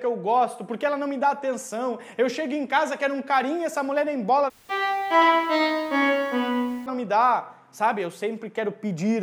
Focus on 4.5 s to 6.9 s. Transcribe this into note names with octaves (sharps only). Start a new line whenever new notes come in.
G4
E4
D#4
C#4
B3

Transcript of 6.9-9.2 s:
não me dá. sabe? Eu sempre quero pedir